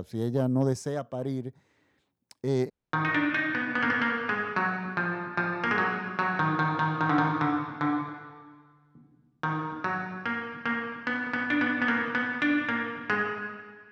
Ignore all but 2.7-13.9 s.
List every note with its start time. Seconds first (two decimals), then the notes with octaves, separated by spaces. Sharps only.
2.93 D#3
3.05 D#4
3.14 D4
3.34 D#4
3.55 B3
3.75 B3
3.83 A#3
3.90 B3
4.02 A#3
4.29 G#3
4.56 F#3
4.97 F3
5.37 F3
5.64 A#3
5.71 G#3
5.78 F#3
6.19 F#3
6.39 D#3
6.59 D#3
6.79 D#3
7.01 D#3
7.09 D3
7.18 D#3
7.41 D3
7.81 D3
9.43 D#3
9.84 F#3
10.26 A#3
10.66 A#3
11.07 B3
11.33 B3
11.50 D4
11.61 B3
11.82 B3
11.88 A#3
12.15 B3
12.42 D4
12.69 A#3
13.10 G#3